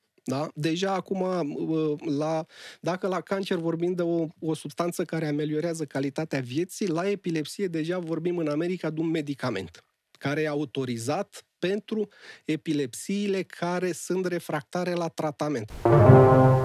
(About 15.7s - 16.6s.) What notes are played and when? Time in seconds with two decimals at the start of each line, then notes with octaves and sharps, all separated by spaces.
15.85 A#2
15.92 D3
15.99 G#2
16.06 C3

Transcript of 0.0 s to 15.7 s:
Da? Deja acum, uh, la, dacă la cancer vorbim de o, o substanță care ameliorează calitatea vieții, la epilepsie deja vorbim în America de un medicament care e autorizat pentru epilepsiile care sunt refractare la tratament,